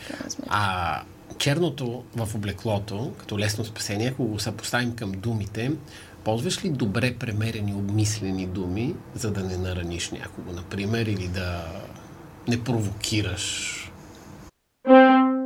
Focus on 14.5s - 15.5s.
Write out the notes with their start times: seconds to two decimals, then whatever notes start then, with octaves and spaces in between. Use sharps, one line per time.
14.89 C4